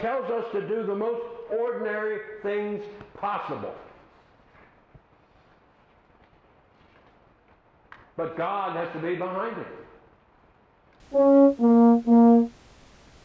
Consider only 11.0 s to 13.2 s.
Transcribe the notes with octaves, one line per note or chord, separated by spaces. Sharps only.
C#4
A#3
A#3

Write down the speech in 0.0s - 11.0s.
tells us to do the most ordinary things possible. But God has to be behind it.